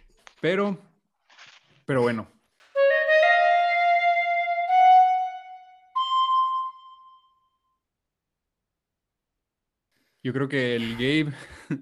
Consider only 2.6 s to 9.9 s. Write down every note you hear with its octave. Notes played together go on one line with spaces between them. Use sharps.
C#5
D#5
D#5
F5
F#5
C6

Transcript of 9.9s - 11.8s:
yo creo que el Gabe